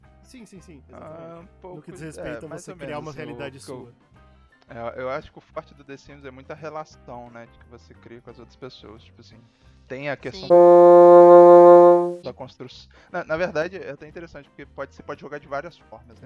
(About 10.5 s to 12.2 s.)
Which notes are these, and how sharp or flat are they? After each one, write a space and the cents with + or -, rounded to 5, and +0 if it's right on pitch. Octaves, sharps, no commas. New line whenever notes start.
F3 +0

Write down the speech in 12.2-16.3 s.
da construção. Na, na verdade, é até interessante, porque pode, você pode jogar de várias formas, É